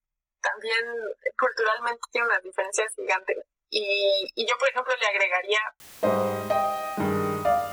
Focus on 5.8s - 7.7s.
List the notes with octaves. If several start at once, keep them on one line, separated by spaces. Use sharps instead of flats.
G#2 G3 C5 D#5
D#5 G5
G2 D#3 G#3
D5 F5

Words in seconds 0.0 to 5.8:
también eh, culturalmente tiene unas diferencias gigantes. Y, y yo, por ejemplo, le agregaría,